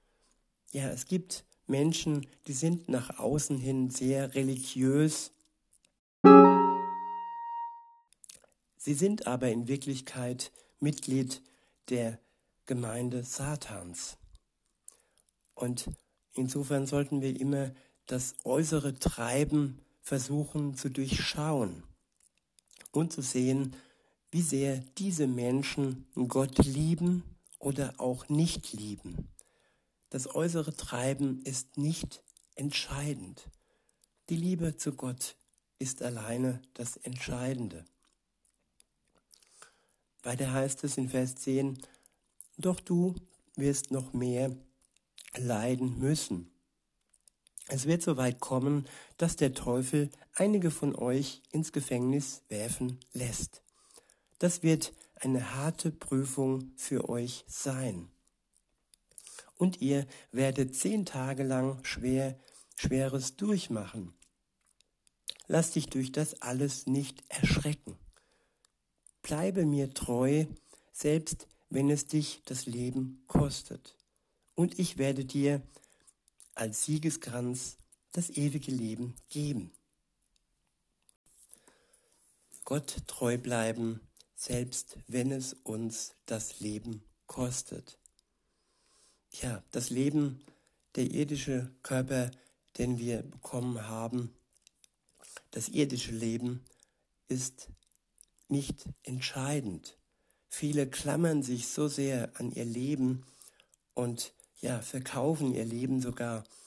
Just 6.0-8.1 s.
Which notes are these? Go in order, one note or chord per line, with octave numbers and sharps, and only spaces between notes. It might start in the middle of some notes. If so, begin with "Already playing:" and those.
F#3 C#4 G4 G#4 G#5 E6
A#5